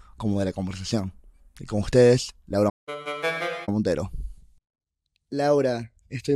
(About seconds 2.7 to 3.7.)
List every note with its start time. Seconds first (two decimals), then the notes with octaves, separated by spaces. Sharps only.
2.88 D3
3.06 D3
3.23 E3
3.41 F3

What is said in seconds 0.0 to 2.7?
como de la conversación. Y con ustedes, Laura